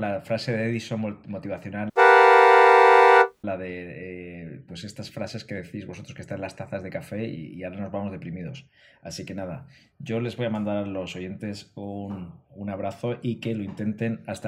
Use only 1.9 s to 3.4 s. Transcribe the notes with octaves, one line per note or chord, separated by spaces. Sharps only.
G4 A#4 B4 F5 F#5 A5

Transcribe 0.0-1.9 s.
la frase de Edison motivacional,